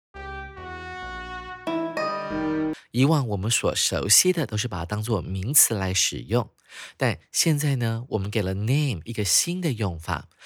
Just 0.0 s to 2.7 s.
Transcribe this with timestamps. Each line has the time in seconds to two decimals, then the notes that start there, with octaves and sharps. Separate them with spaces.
0.15 C#2 G4
0.58 E2 F#4
1.03 A#1
1.67 E3 E4
1.97 D3 G3 D#5
2.30 F1 D#3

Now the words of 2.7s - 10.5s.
以往我们所熟悉的都是把它当做名词来使用，但现在呢，我们给了 name 一个新的用法，